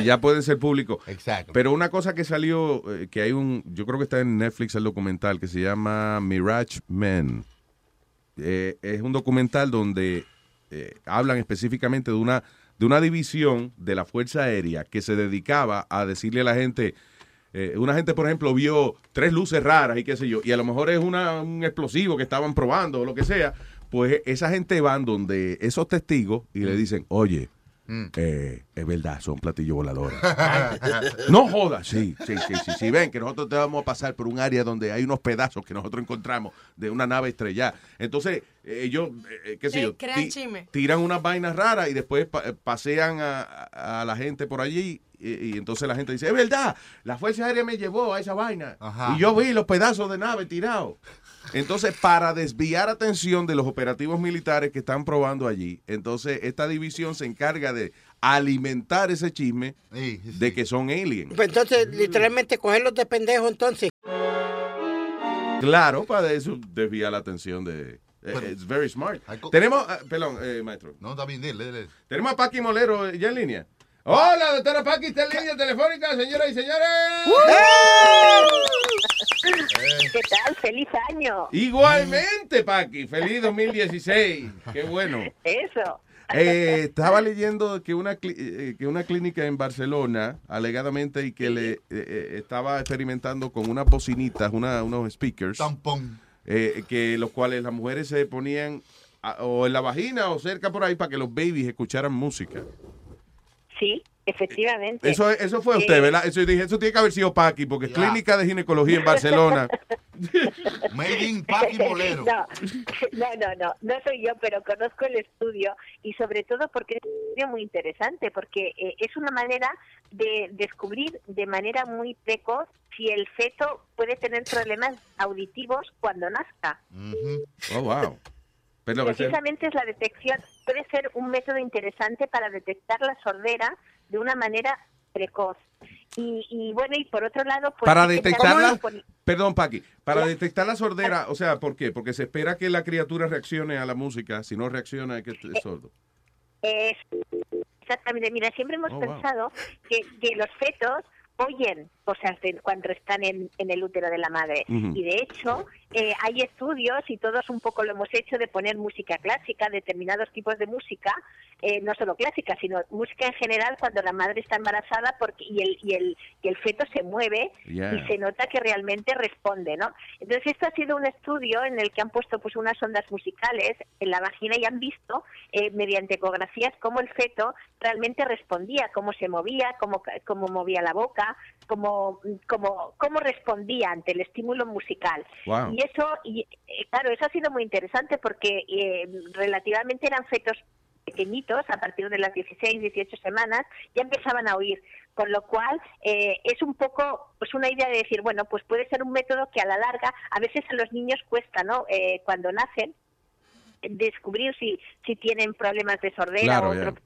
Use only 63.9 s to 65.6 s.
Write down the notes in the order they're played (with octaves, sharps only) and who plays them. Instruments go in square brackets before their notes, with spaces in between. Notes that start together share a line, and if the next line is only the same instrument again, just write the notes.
[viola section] F#3 G#4 A4 C#5 F5
D#4 E4 G#4
G3 A#3 D4 F#4 F5 A#5